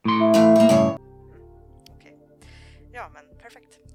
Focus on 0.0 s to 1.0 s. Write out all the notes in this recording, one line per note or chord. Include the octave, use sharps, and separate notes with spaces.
A2 C6
E4
E3 A3 F5
G3 A#3
G2 C#3 C#5